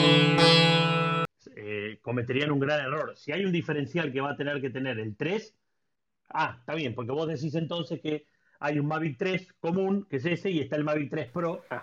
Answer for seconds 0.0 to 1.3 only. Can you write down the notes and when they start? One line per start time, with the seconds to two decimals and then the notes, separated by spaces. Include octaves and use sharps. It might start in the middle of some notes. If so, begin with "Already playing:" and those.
Already playing: D3 E3
0.38 E3